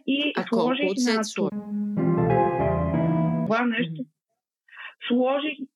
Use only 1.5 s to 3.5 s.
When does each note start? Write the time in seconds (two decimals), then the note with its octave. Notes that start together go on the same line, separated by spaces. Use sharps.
1.52 G#3
1.97 E3 G3 C4 F4
2.17 C#2 B2 A4 F5
2.30 F4 G4 C5 G#5
2.59 E2 C#3 G3 D5 E5 C6
2.94 E3 A#3 B3 D#4 E4